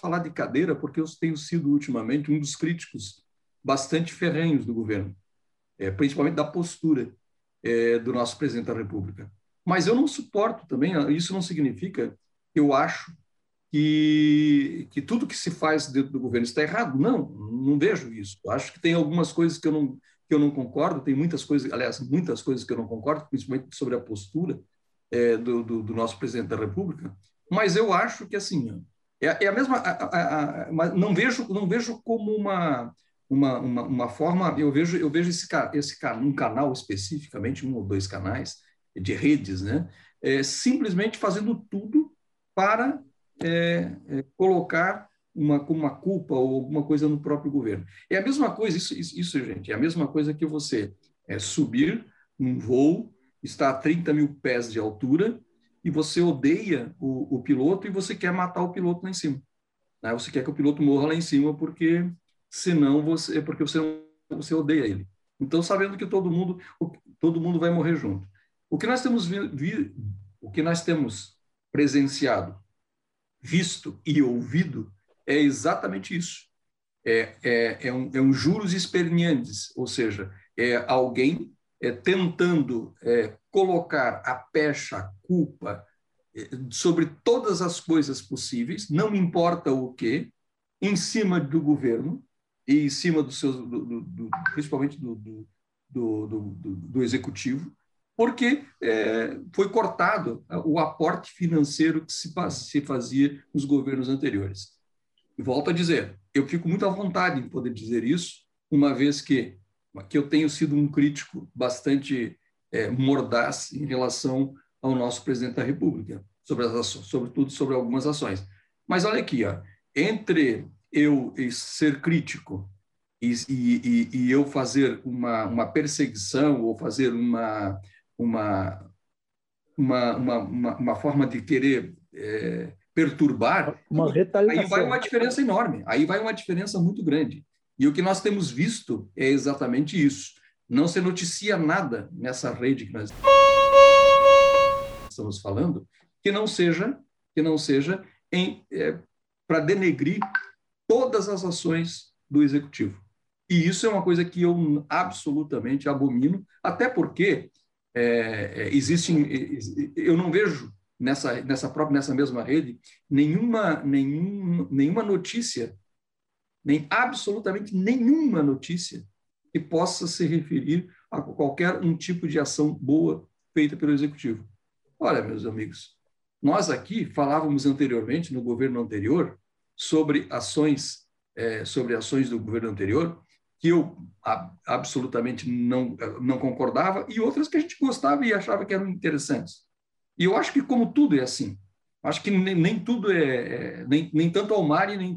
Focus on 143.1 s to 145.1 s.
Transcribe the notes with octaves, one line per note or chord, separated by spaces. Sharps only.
C#5
C#5
C#5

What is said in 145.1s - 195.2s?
estamos falando que não seja que não seja é, para denegrir todas as ações do executivo. E isso é uma coisa que eu absolutamente abomino, até porque é, é existem, eu não vejo nessa, nessa própria, nessa mesma rede, nenhuma, nenhum, nenhuma notícia, nem absolutamente nenhuma notícia que possa se referir a qualquer um tipo de ação boa feita pelo executivo. Olha, meus amigos, nós aqui falávamos anteriormente no governo anterior sobre ações é, sobre ações do governo anterior que eu absolutamente não não concordava e outras que a gente gostava e achava que eram interessantes. E eu acho que, como tudo é assim, acho que nem, nem tudo é, é, nem, nem tanto ao mar e nem